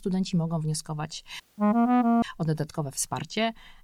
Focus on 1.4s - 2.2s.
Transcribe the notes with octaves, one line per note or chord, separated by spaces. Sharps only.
G#3
A#3
B3
A#3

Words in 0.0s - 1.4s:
studenci mogą wnioskować